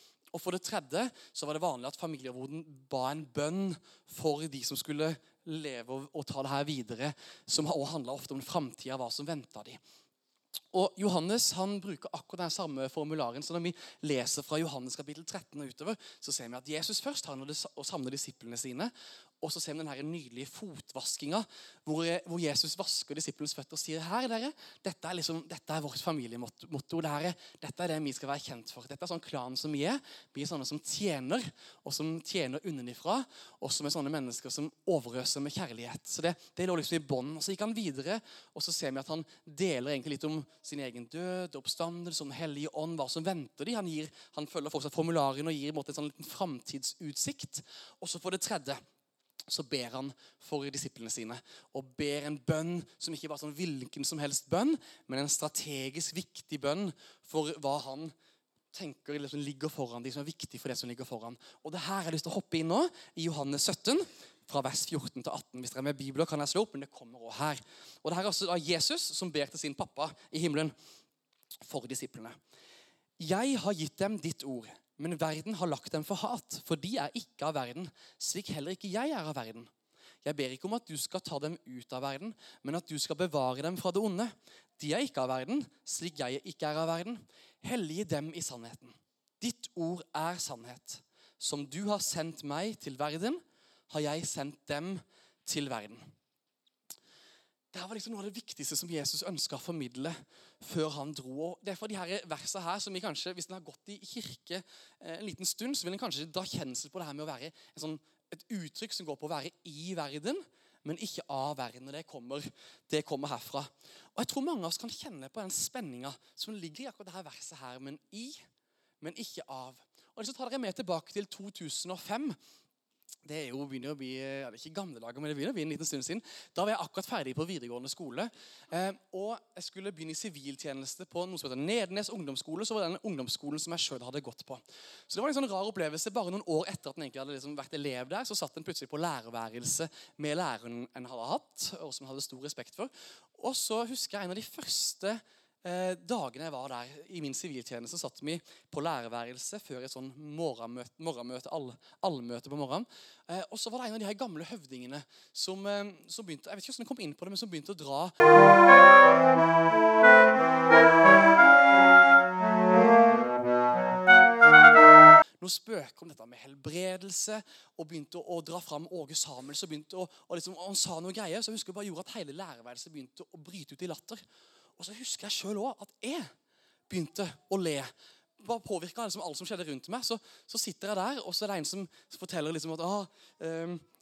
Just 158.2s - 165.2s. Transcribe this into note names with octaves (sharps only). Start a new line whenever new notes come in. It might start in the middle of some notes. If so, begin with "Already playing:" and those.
Already playing: D#3 F4
G3
C4 C#5
E3
E4
A3
C4 B4
E3
E4 A#4
G3 C#5
C#4 F5
F#3
F#3
A3
A#3
B2
B2
F#3
A#3 F#5
D#3 F5
F#5
F5
D#4 E5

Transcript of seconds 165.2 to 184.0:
noen spøker om dette med helbredelse. Og begynte å, å dra fram Åge Samuels. Og, begynte å, og, liksom, og han sa noe greier, så jeg husker bare gjorde at hele lærerværelset begynte å bryte ut i latter. Og så husker jeg sjøl òg at jeg begynte å le var påvirka liksom alt som skjedde rundt meg. Så, så, sitter jeg der, og så er det en som forteller liksom at ah, um,